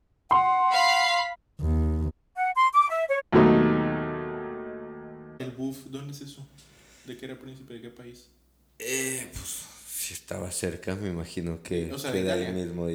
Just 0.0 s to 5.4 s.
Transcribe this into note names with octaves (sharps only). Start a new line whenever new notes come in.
F#5 C6
F5 B5 C7
D#2
F#5
C6
D6
E5
C#5
D#2 B2 F#3 A3 D#4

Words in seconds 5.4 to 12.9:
el buff, ¿dónde es eso? ¿De qué era príncipe? ¿De qué país? Eh, pues, Si estaba cerca, me imagino que, O sea, que de ahí mismo de